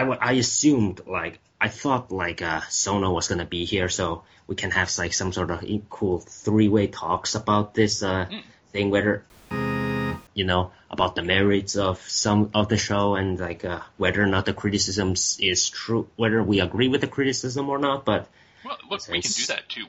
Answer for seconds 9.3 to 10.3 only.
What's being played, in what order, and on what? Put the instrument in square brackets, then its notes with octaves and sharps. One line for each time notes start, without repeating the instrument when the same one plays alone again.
[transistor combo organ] E2 C3 G#3 A#5 D#6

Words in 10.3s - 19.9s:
you know about the merits of some of the show and like uh, whether or not the criticisms is true, whether we agree with the criticism or not. But well, look, we can do that two